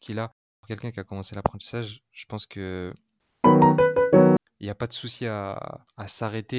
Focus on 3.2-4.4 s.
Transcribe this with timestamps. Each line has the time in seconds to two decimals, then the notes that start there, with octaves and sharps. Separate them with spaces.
3.44 D#3 F#3 B3 B5
3.62 A#5
3.78 B4
3.96 B4
4.12 D#3 F#3 B3 C#5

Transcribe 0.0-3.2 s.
qu'il a. Pour quelqu'un qui a commencé l'apprentissage, je pense que